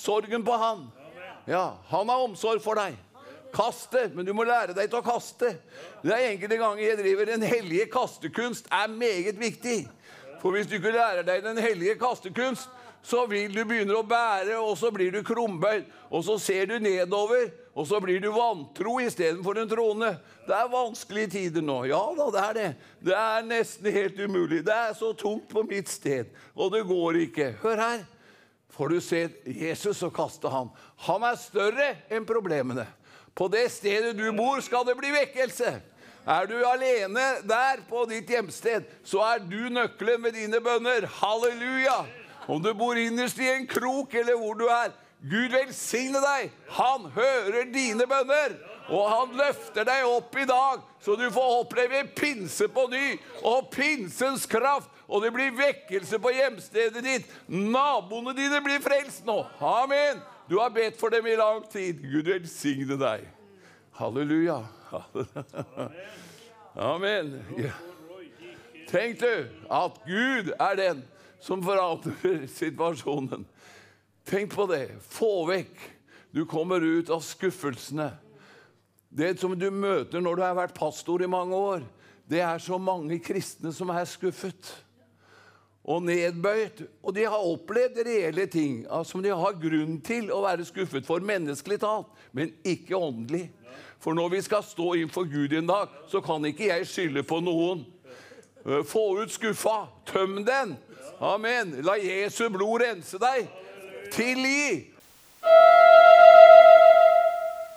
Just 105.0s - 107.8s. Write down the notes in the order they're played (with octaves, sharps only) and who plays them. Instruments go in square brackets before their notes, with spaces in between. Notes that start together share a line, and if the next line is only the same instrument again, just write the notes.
[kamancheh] E5 F5